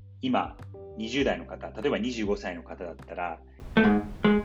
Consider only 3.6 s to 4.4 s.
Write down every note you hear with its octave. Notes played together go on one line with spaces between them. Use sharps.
A3
G#2 G#3
G#3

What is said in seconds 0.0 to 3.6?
今、20代の方、例えば25歳の方だったら、